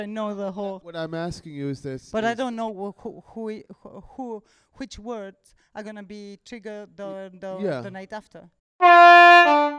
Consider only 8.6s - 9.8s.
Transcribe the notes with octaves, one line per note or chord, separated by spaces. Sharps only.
F4
D4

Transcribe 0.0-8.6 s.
I know the whole. What I'm asking you is this. But I don't know wh- who, who, who, who which words are gonna be triggered the the, yeah. the night after.